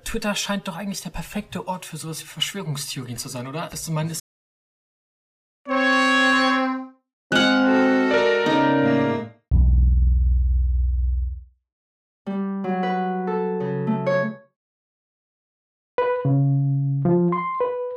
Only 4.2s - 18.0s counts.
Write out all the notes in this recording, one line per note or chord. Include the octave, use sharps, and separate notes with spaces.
C4 C#5
G#3 C4 F#5 F6 F#6
F#4 A4
A#4 D5
C#3 B3 D#4
A2 A#3
B1 E2
G3
F#3
B4
A4
C#3
A3
C#5
B4
C#3
F3
C6
B4